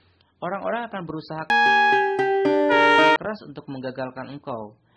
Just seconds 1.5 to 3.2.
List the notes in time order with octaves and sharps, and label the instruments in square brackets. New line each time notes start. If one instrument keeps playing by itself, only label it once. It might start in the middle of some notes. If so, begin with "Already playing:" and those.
Already playing: [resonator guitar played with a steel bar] A#3 [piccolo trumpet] G#5
[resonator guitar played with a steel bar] G4
G4
G4
D4
[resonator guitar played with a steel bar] G#4 [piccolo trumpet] A#4
[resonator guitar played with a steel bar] D#4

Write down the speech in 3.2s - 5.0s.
keras untuk menggagalkan engkau